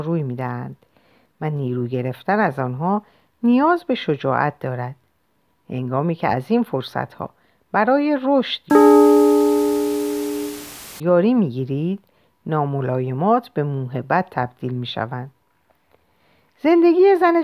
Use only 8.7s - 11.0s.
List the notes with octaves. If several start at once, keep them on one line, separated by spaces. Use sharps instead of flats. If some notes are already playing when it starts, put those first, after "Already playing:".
D4 G#4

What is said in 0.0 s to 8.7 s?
روی می دهند و نیرو گرفتن از آنها نیاز به شجاعت دارد. هنگامی که از این فرصت ها برای رشد